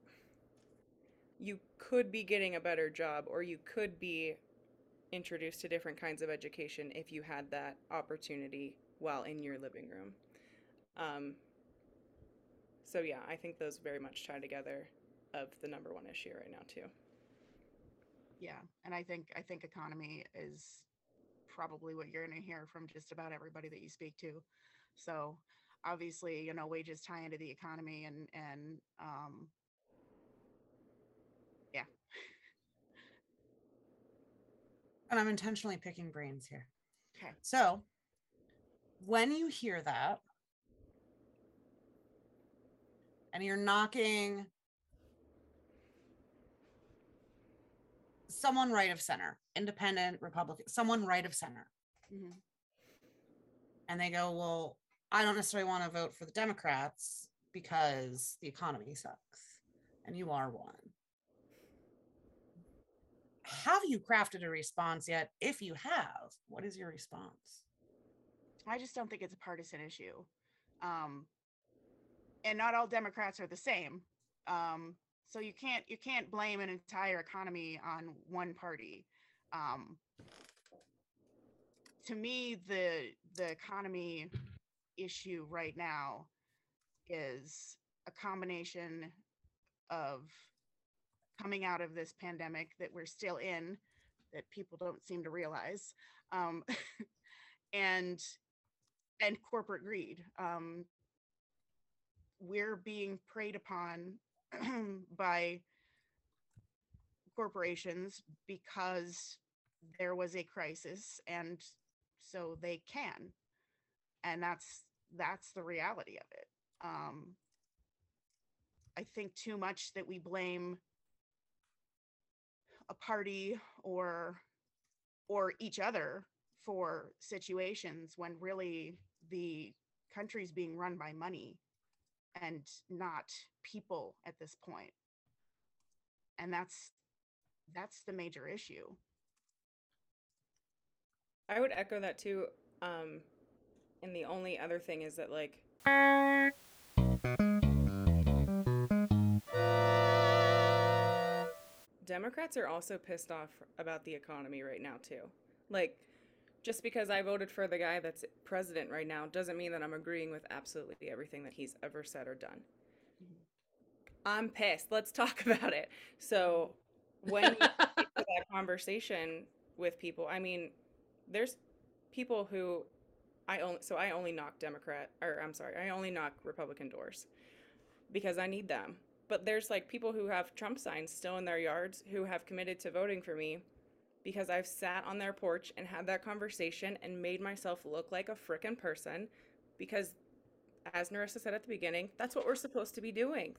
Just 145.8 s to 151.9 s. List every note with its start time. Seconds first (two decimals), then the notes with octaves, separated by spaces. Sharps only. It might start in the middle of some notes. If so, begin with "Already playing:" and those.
145.86 C#4
146.97 B1
147.24 B2
147.39 G#3
147.62 C#2
147.86 G2
148.06 E2
148.26 C#2
148.48 G3
148.66 B2
148.91 G#3
149.10 G#2
149.53 A2 F3 B4 D5 E5 A#5